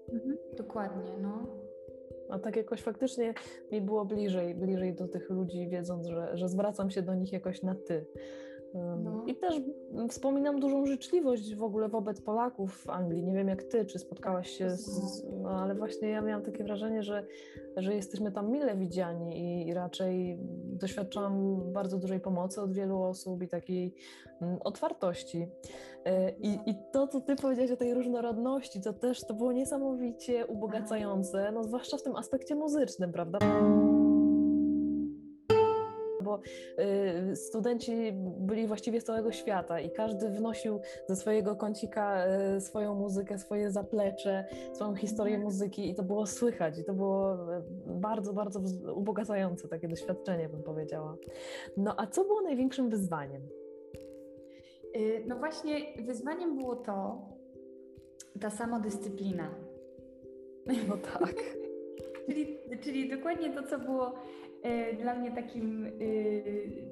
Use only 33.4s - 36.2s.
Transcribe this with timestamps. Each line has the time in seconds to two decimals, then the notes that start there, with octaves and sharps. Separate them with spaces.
33.41 D2 G#3
35.50 A4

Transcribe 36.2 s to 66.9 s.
Bo y, studenci byli właściwie z całego świata i każdy wnosił ze swojego kącika y, swoją muzykę, swoje zaplecze, swoją historię mhm. muzyki i to było słychać i to było bardzo, bardzo ubogacające takie doświadczenie, bym powiedziała. No a co było największym wyzwaniem? Y, no właśnie, wyzwaniem było to, ta samodyscyplina. No tak. czyli, czyli dokładnie to, co było y, dla mnie takim y,